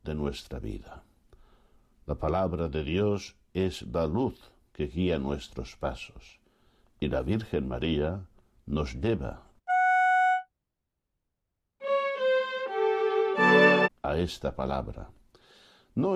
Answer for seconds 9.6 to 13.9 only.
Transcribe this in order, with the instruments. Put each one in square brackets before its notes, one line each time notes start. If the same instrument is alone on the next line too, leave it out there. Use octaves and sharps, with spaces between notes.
[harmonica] F#5
[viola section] C#5
C5
G4 A4
D3 F#3 B3 A4 D5 A5